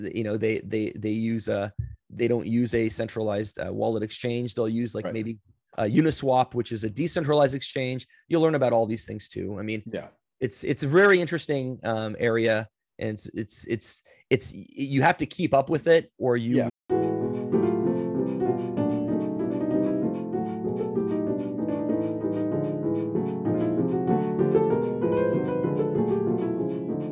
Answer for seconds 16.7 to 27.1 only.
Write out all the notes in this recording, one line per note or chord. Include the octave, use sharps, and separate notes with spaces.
A2 E3 G#3 F#4
B2 G#3
A2 F#3 A3 G4
F4
C3 F3 A3
C3 E3 G3
F#4
B2 G3 F4
A#2 F#3 A3 D4
C#3 F#3 A3 D#4
B2 G3 E4
D4
D#4
C3 E3 G3 D#4
E4
C3 F3 A3 F4
A2 F#3 A3 F#4
B2 F#3 A3 G#4
A4
A2 F#3 A3 G4
D#4
B2 G3 D4
A2 E3 A3 D#4
D4
D#4
A2 E3 A3 D#4
A2 E3 G3 D#4
D#4
D3 F3 G#3 D#4
A2 E3 G#3
C#3 F#3 A3
A#2 F3 G#3 D#4
F4
E4
C3 F3 G#3
F#4
D3 F#3 A3 F#4
D3 F3 A3 G4
A4
B2 G#3 A#4
A2 F3 G#3 B4
B4
C5
C3 D#3 F#3 C5
B4
D3 F3 G#3 B4
A4
A#2 F#3 A3 G#4
G4
B2 F#3 A3 F4
E4
C#3 F3 G#3
D3 F3 A3 D#4